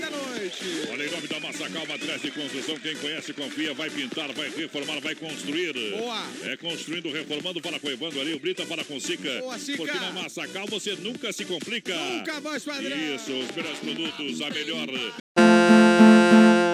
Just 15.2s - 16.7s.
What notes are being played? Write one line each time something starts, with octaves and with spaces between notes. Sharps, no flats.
F3 A3
A3
A3
A3